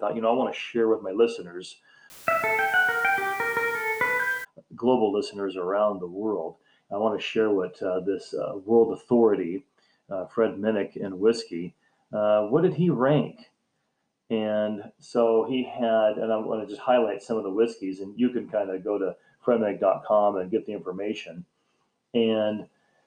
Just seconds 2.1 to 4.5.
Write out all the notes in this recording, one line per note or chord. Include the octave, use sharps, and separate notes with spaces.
E5
A4
G5
F#5
A#4
G5
G4
A#4
A#4
A4
B4
G6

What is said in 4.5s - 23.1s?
global listeners around the world. I want to share what uh, this uh, world authority, uh, Fred Minnick in whiskey, uh, what did he rank? And so he had, and I want to just highlight some of the whiskeys, and you can kind of go to fredminnick.com and get the information. And